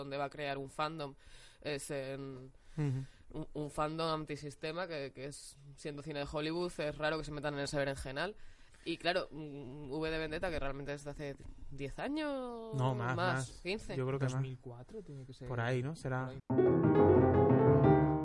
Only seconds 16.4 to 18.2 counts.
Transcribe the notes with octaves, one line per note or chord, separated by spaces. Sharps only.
C3
F#4
E2
D#3 G4
G#4
F#1
F#4
C3
G4
E1 G#4
C3
A4
D2
D#3 G4